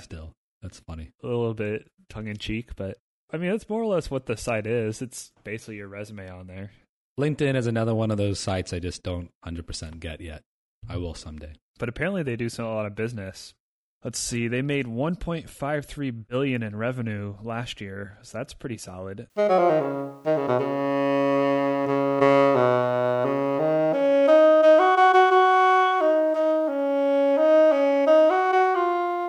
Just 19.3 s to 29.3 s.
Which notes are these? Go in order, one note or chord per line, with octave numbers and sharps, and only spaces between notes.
G#3
F#3
F3
D#3
C#3
D#3
C#3
B2
C#3
C#3
C#3
B2
C#3
D#3
C#4
D#4
D#4
F#4
F#4
F#4
F#4
D#4
D#4
C#4
D#4
C#4
D#4
F#4
F#4
F4